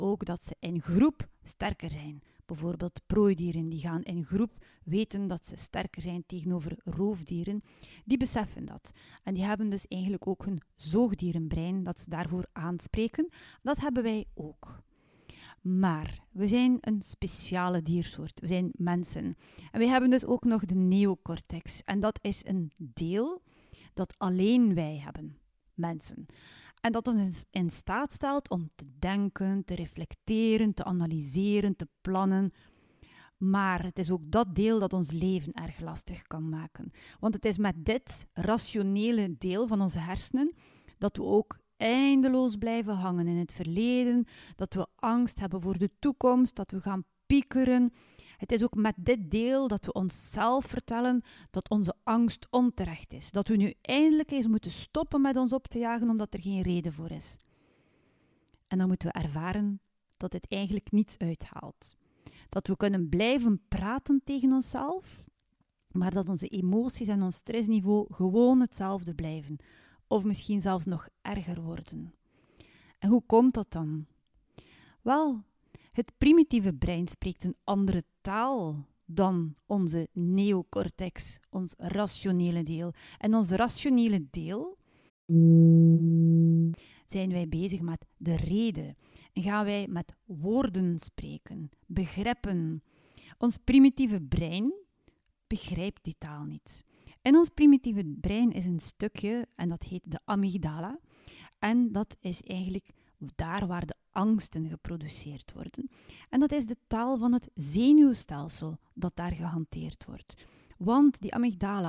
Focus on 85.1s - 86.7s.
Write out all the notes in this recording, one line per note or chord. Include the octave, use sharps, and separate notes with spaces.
E3
E3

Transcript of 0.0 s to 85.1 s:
ook dat ze in groep sterker zijn. Bijvoorbeeld prooidieren die gaan in groep weten dat ze sterker zijn tegenover roofdieren. Die beseffen dat. En die hebben dus eigenlijk ook hun zoogdierenbrein dat ze daarvoor aanspreken. Dat hebben wij ook. Maar we zijn een speciale diersoort. We zijn mensen. En we hebben dus ook nog de neocortex. En dat is een deel dat alleen wij hebben, mensen. En dat ons in staat stelt om te denken, te reflecteren, te analyseren, te plannen. Maar het is ook dat deel dat ons leven erg lastig kan maken. Want het is met dit rationele deel van onze hersenen dat we ook eindeloos blijven hangen in het verleden, dat we angst hebben voor de toekomst, dat we gaan piekeren. Het is ook met dit deel dat we onszelf vertellen dat onze angst onterecht is. Dat we nu eindelijk eens moeten stoppen met ons op te jagen omdat er geen reden voor is. En dan moeten we ervaren dat dit eigenlijk niets uithaalt. Dat we kunnen blijven praten tegen onszelf, maar dat onze emoties en ons stressniveau gewoon hetzelfde blijven of misschien zelfs nog erger worden. En hoe komt dat dan? Wel, het primitieve brein spreekt een andere taal dan onze neocortex, ons rationele deel. En ons rationele deel